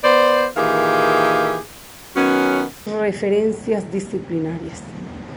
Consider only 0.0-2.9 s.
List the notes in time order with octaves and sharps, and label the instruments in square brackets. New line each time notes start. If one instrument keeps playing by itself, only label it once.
[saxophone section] B3 C5 D5
A#2 D#3 E3 G4 G#4 F5
D#3 F#3 B3 C#4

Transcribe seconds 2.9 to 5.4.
referencias disciplinarias.